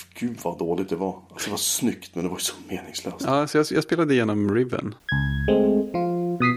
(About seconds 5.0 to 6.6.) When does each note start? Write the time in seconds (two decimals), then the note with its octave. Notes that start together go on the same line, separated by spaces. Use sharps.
5.09 C#2 G#6
5.48 G#3 A3 C4
5.94 F3 F4
6.40 B2 D#6 B6 C7